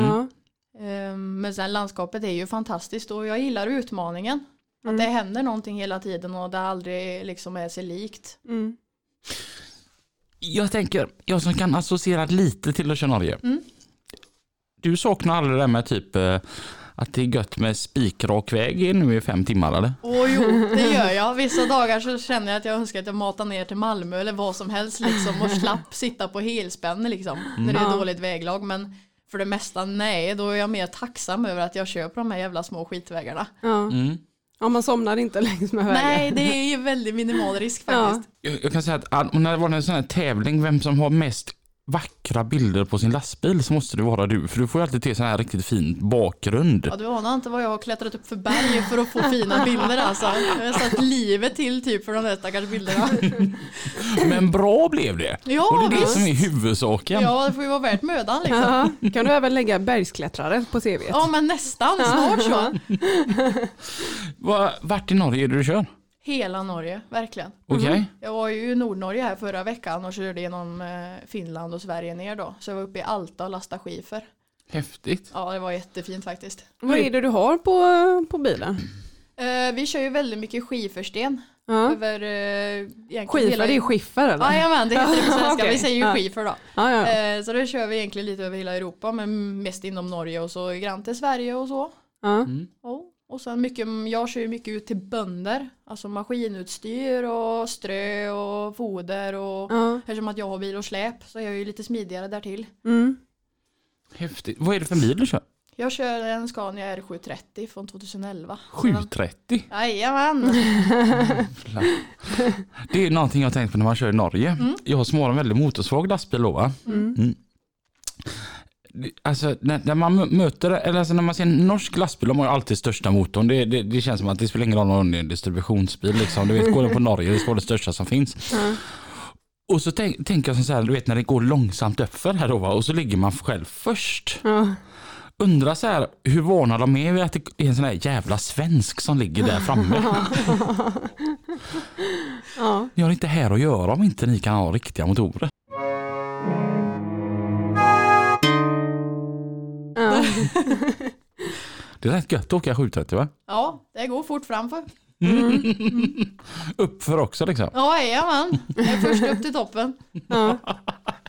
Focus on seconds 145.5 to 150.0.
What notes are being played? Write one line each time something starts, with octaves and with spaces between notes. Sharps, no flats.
C#3 C#5
D3 F3 G#3
G#2 E3
B2 G#4 G#5
D3 D#4 D#5 C6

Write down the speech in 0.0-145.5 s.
Ja. Ehm, Men sen landskapet är ju fantastiskt och jag gillar utmaningen. Att det händer någonting hela tiden och det aldrig liksom är sig likt. Mm. Jag tänker, jag som kan associera lite till att köra Norge. Mm. Du saknar aldrig det där med typ eh, att det är gött med spikrak väg nu i fem timmar eller? Åh jo, det gör jag. Vissa dagar så känner jag att jag önskar att jag matar ner till Malmö eller vad som helst liksom och slapp sitta på helspänn liksom när det är Ja. dåligt väglag. Men för det mesta nej, då är jag mer tacksam över att jag kör på de här jävla små skitvägarna. Ja. Mm. ja, man somnar inte längs med vägen. Nej, det är ju väldigt minimal risk faktiskt. Jag, jag kan säga att när det var en sån här tävling, vem som har mest vackra bilder på sin lastbil så måste det vara du. För du får ju alltid till sån här riktigt fin bakgrund. Ja, du anar inte vad jag har klättrat upp för berg för att få fina bilder alltså. Jag har satt livet till typ för de där stackars bilderna. Men bra blev det. Ja, Och det är det visst. som är huvudsaken. Ja, det får ju vara värt mödan liksom. Ja. Kan du även lägga bergsklättrare på CVt? Ja, men nästan. Snart så. Va- Vart i Norge är det du kör? Hela Norge, verkligen. Okej. Jag var ju i Nordnorge här förra veckan och körde genom eh, Finland och Sverige ner då. Så jag var uppe i Alta och lastade skiffer. Häftigt. Ja, det var jättefint faktiskt. Vad är det du har på, på bilen? Eh, vi kör ju väldigt mycket skifersten. Ja. Över, eh, Skiffer, hela- det är skiffer eller? Jajamän, det heter det på svenska. Okej. Vi säger ju Ja. skifer då. Ja, ja. Eh, så det kör vi egentligen lite över hela Europa, men mest inom Norge och så grann till Sverige och så. ja. Ja, och sen mycket, jag kör ju mycket ut till bönder, alltså maskinutstyr och strö och foder och Ja. eftersom att jag har bil och släp så är jag ju lite smidigare där till. Mm. Häftigt. Vad är det för bil du kör? Jag kör en Scania R730 från 2011. 730. Jajamän! Det är någonting jag har tänkt på när man kör i Norge. Jag som har en väldigt motorsvag lastbil då va. Mm. Alltså när, när man mö- möter, eller alltså när man ser en norsk lastbil, de har ju alltid största motorn. Det, det, det känns som att det spelar ingen roll om det är en distributionsbil liksom. Du vet, går den på Norge, det ska vara det största som finns. Och så tänk- tänker jag så här, du vet när det går långsamt uppför här då va, och så ligger man själv först. Ja. Undrar så här hur vana de är vid att det är en sån här jävla svensk som ligger där framme. Ja. Ni har inte här att göra om inte ni kan ha riktiga motorer.